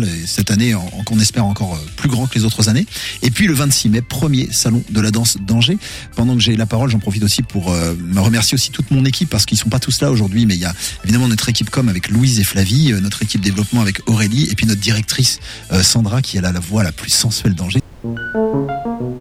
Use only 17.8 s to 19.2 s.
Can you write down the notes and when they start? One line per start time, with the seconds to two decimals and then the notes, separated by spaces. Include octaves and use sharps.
18.04 A#2
18.17 F#6
18.35 A3
18.54 C#3
18.69 F5
18.85 A#3
19.00 B2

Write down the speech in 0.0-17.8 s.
Et cette année, qu'on espère encore euh, plus grand que les autres années. Et puis le 26 mai, premier salon de la danse d'Angers. Pendant que j'ai la parole, j'en profite aussi pour euh, me remercier aussi toute mon équipe parce qu'ils sont pas tous là aujourd'hui, mais il y a évidemment notre équipe com avec Louise et Flavie, euh, notre équipe développement avec Aurélie et puis notre directrice euh, Sandra qui a la voix la plus sensuelle d'Angers.